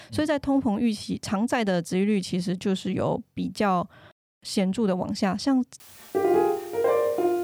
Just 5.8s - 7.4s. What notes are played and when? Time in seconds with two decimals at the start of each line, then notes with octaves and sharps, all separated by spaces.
6.15 G4
6.24 F4
6.34 G#4
6.73 A#4
6.84 C5
6.88 D5
7.18 F4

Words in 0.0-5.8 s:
所以在通膨预期，长债的值率其实就是有比较显著的往下。像